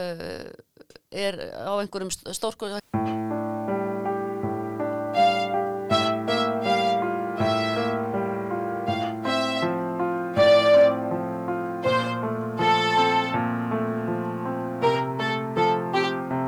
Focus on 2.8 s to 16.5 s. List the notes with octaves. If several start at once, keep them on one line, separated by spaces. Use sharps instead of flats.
A2
D4
G3
G4
A2
D4
G3 F5
G4
A2 E5
A#3 E5
G3 F5
F4
A2 E5
A#3
G3
F4
A2 F5
C4 E5
F3
F4
A2 D5
C4
F3
F4
A#2 C5
A3
F3 A4
C4
A#2
A3
F3
C4
C3 A#4
A3 A4
F3 A4
C4 G4
C3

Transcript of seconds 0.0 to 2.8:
uh, er á einhverjum stórkos,